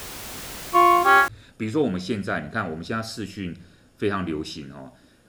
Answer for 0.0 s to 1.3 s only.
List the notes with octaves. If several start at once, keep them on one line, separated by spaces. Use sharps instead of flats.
F4 C#6
C#4 G4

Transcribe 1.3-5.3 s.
比如说我们现在，你看我们现在视讯非常流行哦，